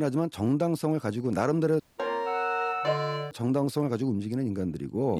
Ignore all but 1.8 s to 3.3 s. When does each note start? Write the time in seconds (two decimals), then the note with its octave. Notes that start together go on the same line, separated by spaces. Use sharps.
1.99 A#3 C4 F4 A#4 C#5 A#5
2.26 F#5 E6
2.85 D3 F4 D5 D#5